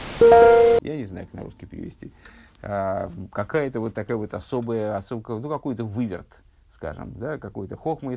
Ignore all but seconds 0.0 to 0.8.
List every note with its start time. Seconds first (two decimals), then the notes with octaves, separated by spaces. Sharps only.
0.21 A#4
0.32 F5
0.42 B4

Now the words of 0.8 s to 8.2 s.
Я не знаю, как на русский перевести. Э, какая-то вот такая вот особая, особая ну, какой-то выверт, скажем, да, какой-то Хохма и